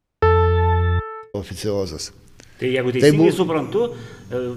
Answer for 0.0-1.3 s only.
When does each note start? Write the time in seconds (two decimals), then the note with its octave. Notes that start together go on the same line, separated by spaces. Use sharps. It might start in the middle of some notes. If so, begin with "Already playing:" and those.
0.22 F2 A4 A5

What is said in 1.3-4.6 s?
oficiozas. Tai jeigu teisingai tai bu... suprantu, e,